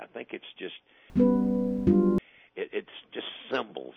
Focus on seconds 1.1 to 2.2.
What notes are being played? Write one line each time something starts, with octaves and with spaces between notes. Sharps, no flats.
G3 B3 C#4 B4
F#3 G3 D4 F4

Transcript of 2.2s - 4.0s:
it, it's just symbols.